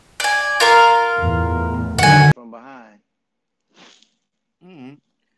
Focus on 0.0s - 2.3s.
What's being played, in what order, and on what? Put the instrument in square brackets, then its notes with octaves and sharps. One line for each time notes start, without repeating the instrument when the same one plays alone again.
[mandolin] D5 G#5
F4 A#4 F5
[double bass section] E2 A2
[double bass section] D3 D#3 F#3 [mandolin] F#5 G#5